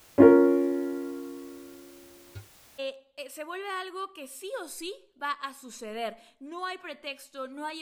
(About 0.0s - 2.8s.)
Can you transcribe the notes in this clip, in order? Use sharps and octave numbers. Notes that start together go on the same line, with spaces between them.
C#4 F4 A#4